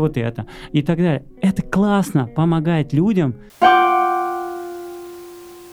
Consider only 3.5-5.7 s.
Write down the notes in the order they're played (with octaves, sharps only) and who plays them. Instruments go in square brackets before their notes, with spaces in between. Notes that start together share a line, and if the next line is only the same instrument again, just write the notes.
[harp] F4 F#5 G5 D6